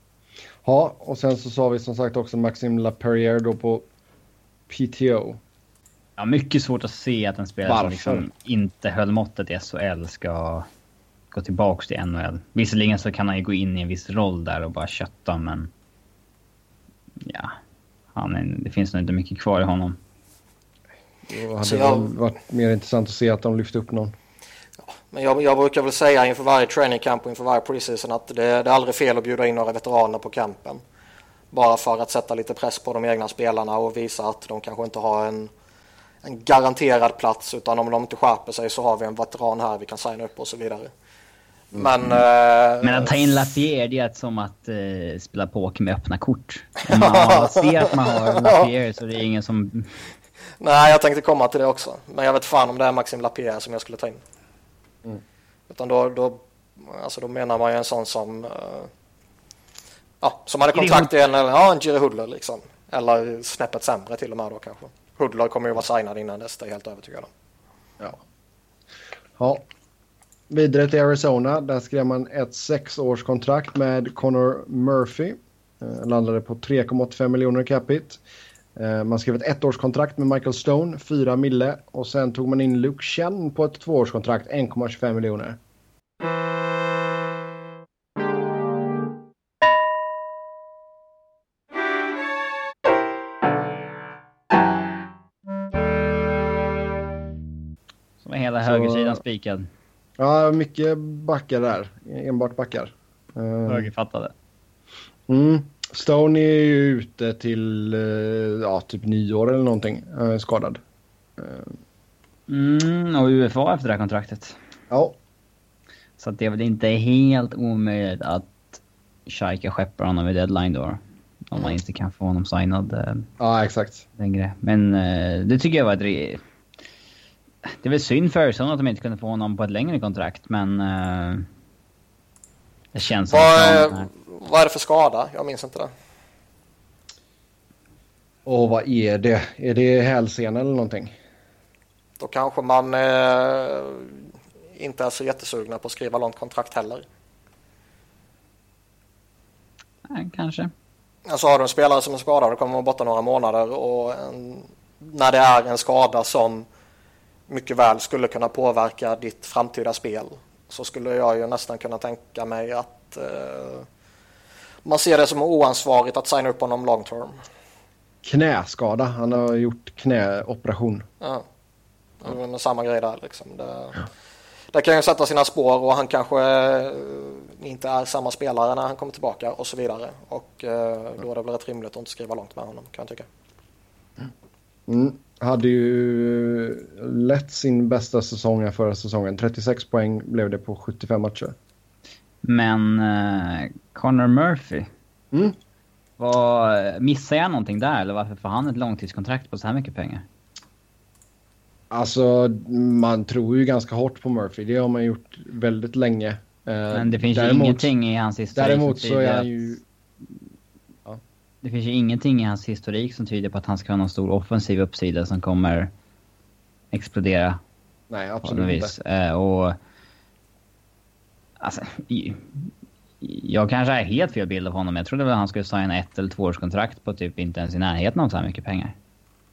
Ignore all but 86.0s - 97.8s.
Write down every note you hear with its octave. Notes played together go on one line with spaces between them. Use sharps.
E3 C5
D3 G#3 A#3 G4
D#5 B5 A#6 F7
D4 E4 F#4 G4
C#5 A5
E4 G4 A#4 C5 C#5
B1 D3
F#2 E3 F#3 G4 G#5 A5
G3
D#2 G3 A4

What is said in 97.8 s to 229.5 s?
Som är hela Så, högersidan spikad. Ja, mycket backar där. Enbart backar. Eh, Högerfattade. Mm. Stone är ju ute till eh, ja, typ nyår eller någonting. Skadad. Mm, och UFA efter det här kontraktet. Ja. Så att det är väl inte helt omöjligt att Shaika skeppar honom i deadline då. Om man inte kan få honom signad eh, ja, exakt. längre. Men eh, det tycker jag var ett... Det är väl synd för Öresund att de inte kunde få honom på ett längre kontrakt, men... Eh, det känns vad, som... Är, vad är det för skada? Jag minns inte det. Och vad är det? Är det hälsena eller någonting? Då kanske man eh, inte är så jättesugna på att skriva långt kontrakt heller. Nej, kanske. Alltså har du en spelare som är skadad och kommer vara borta några månader och en, när det är en skada som mycket väl skulle kunna påverka ditt framtida spel så skulle jag ju nästan kunna tänka mig att eh, man ser det som oansvarigt att signa upp honom long term. Knäskada. Han har gjort knäoperation. Ja. Mm. Samma grej där liksom. Det, ja. det kan ju sätta sina spår och han kanske inte är samma spelare när han kommer tillbaka och så vidare. Och eh, då är det väl rätt rimligt att inte skriva långt med honom kan jag tycka. Mm. Hade ju lätt sin bästa säsong förra säsongen. 36 poäng blev det på 75 matcher. Men eh, Connor Murphy. Mm. Var, missar jag någonting där eller varför får han ett långtidskontrakt på så här mycket pengar? Alltså man tror ju ganska hårt på Murphy. Det har man gjort väldigt länge. Eh, Men det finns däremot, ju ingenting i hans historik Däremot så är han ju... Ja. Det finns ju ingenting i hans historik som tyder på att han ska ha någon stor offensiv uppsida som kommer explodera. Nej, absolut inte. Uh, och... Alltså, jag kanske är helt fel bild av honom. Jag trodde väl att han skulle signa ett eller två års kontrakt på typ inte ens i närheten av så här mycket pengar.